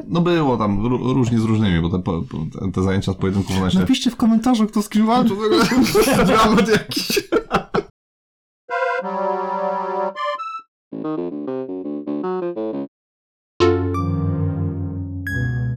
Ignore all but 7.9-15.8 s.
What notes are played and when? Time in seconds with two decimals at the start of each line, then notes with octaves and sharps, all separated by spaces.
8.70 B4 C5 F5
9.02 F#3 G3
10.16 D5 C6
10.39 E6
10.92 A1
11.04 D#3
11.17 F2
11.31 D2
11.47 C3
11.68 F#2
11.84 D2
12.07 D2
12.23 F#3
12.42 F3
12.56 A2
12.73 C#2
13.60 F#2 C#4 F4 F#4 A4
13.94 G2 D#3 F3 D6
15.27 C#2 B2 G#6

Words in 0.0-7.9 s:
No było tam, ró- różni z różnymi, bo te, po- po- te zajęcia z pojedynku się... Napiszcie w komentarzu, kto z kim walczył. w ogóle. Dramat jakiś.